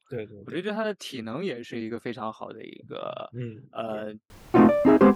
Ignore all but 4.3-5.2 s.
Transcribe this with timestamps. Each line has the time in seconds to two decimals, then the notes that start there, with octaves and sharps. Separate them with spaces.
4.54 A3 A#3 C4 D#4 F4 F#4
4.69 D5
4.85 C4 D#4 G#4 E5
5.01 G#3 B3 C4 G4 C5